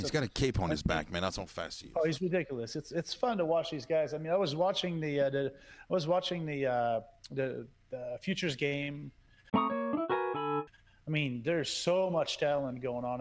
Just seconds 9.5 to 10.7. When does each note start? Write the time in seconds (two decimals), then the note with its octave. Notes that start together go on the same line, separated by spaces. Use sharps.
9.54 A3 C4 A#5 C#6 D#6
9.70 A#3 C#5
9.93 D4 E4
10.10 F#4 A#4 B4 G#5 A#5
10.34 D3 A4 G#5 B5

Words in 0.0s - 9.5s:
He's got a cape on his back, man. That's how fast he is. Oh, he's ridiculous. It's it's fun to watch these guys. I mean, I was watching the uh, the I was watching the uh, the, the futures game.